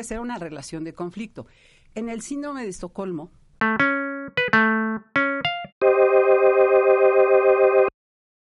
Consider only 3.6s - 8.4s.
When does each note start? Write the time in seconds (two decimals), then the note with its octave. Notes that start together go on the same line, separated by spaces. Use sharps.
3.61 A3
3.80 C#4
4.37 B4
4.53 A3
5.16 C#4
5.45 F5
5.82 G4 C5 D#5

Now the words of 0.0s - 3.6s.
ser una relación de conflicto. En el síndrome de Estocolmo